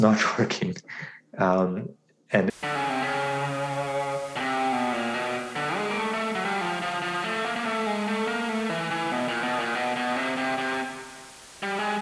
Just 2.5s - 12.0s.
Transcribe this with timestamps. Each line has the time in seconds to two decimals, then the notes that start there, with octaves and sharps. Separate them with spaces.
2.63 D3
2.75 C#3
2.89 C3
3.02 C#3
4.36 B2
4.40 C3
4.72 B2
4.93 A#2
5.14 B2
5.56 D3
5.76 G#3
5.90 A#3
5.98 A3
6.13 A3
6.35 F#3
6.45 G3
6.61 F3
6.82 F3
7.02 F3
7.24 A3
7.45 A#3
7.56 A#3
7.66 A3
7.86 G#3
8.08 A3
8.27 A#3
8.49 A3
8.70 E3
8.91 E3
9.12 B2
9.28 A#2
9.43 B2
9.59 A#2
9.75 B2
9.96 B2
10.16 C3
10.37 C3
10.58 C3
11.63 G3
11.79 G#3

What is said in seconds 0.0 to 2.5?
not working. Um, and,